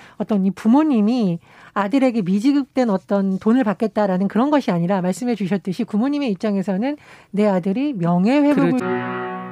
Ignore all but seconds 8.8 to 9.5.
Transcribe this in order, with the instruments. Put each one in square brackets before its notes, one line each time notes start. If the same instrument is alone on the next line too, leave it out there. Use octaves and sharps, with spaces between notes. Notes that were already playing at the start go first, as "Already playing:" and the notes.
Already playing: [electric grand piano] B2 F#3 F#4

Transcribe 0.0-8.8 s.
어떤 이 부모님이 아들에게 미지급된 어떤 돈을 받겠다라는 그런 것이 아니라 말씀해 주셨듯이 부모님의 입장에서는 내 아들이 명예 회복을 그렇죠.